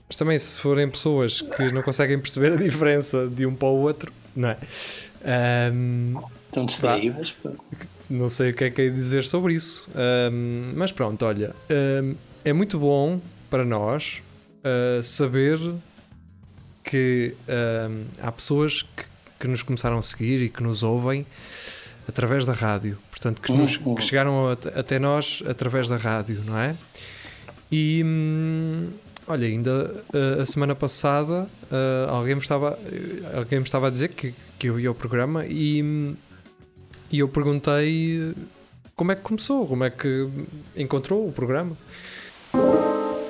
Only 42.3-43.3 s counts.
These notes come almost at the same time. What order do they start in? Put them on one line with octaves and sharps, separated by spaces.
C4 G#3 D4 A4 D#4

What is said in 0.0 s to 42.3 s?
Mas também se forem pessoas que não conseguem perceber a diferença de um para o outro, não é? Ahm, Estão distraídas. não sei o que é que é dizer sobre isso. Ahm, mas pronto, olha, ahm, é muito bom para nós ah, saber que ahm, há pessoas que, que nos começaram a seguir e que nos ouvem através da rádio. Portanto, que, nos- Uhum. que chegaram at- até nós através da rádio, não é? E hum, olha, ainda uh, a semana passada uh, alguém, me estava, uh, alguém me estava a dizer que, que eu ia ao programa e, e eu perguntei como é que começou, como é que encontrou o programa.